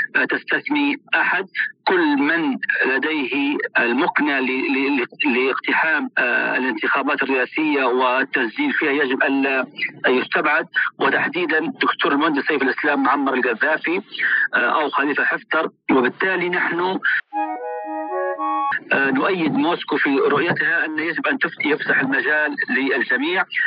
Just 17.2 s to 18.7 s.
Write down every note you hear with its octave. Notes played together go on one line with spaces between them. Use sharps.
D#4 G#5
F#5
B4 D#5 G#5
D#4
F#4 C#5
D#4 G#5 C#6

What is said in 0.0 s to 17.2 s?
تستثني أحد. كل من لديه المقنع لاقتحام آه، الانتخابات الرئاسية والتسجيل فيها يجب أن يستبعد. وتحديدا دكتور المهندس سيف الإسلام معمر القذافي آه، أو خليفة حفتر. وبالتالي نحن